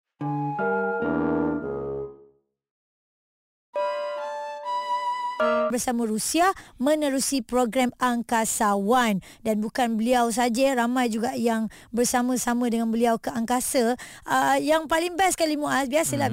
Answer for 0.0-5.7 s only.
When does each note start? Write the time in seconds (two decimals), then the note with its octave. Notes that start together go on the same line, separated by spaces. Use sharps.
0.21 D3 G#5
0.59 G3 A#4 E5 F6
1.02 E2 A#3 D4
1.61 C#2 G#4
3.76 F4 D5 B5
4.20 A5
4.65 B5
5.40 A#3 D#5 E5 D6 F6